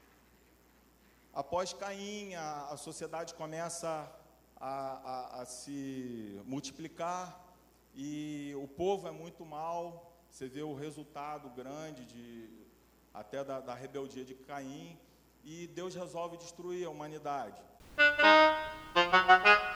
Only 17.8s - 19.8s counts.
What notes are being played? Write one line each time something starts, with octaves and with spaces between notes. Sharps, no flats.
D4
D4
G#3 D#4
F3 F4
F#3 F#4
F#3 F#4
G#3 G#4